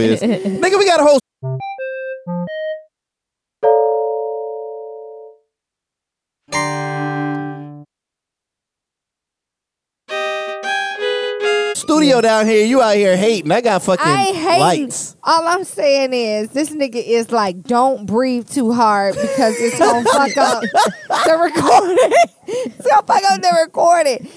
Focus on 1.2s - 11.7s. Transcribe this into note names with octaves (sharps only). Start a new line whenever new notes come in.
C3
G5
C5
F3
D#5
A4 C#5 D5 F5 A#5
D3 D4 G4 D5 A#5 C6
G4 D#5
G5 G#5
G#4 B4
G#4 F5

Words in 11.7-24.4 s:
studio down here. You out here hating. I got fucking I hating. lights. All I'm saying is this nigga is like, don't breathe too hard because it's gonna fuck up the recording. it's gonna fuck up the recording.